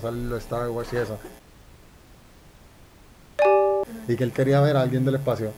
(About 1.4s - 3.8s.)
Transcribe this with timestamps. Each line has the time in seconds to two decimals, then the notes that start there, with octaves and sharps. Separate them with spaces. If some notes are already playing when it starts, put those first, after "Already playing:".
3.39 D5
3.42 G#5
3.45 G4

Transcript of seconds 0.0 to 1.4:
salir los Star Wars y eso,